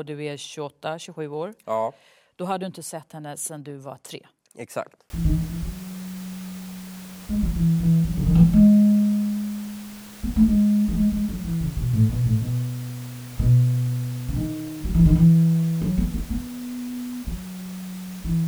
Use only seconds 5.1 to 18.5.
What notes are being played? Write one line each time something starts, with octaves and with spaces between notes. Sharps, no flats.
E3
D#3
D#3
E3
F#3
G#3
F#3
E3
E3
F#3
C#3
D#3
E3
F#3
G#3
B3
A3
G#3
F#3
G#3
G#3
F#3
E3
C#3
B2
A2
B2
A2
B2
B2
C#3
D#3
F#3
E3
D#3
E3
F#3
B3
B3
B3
F#3
E3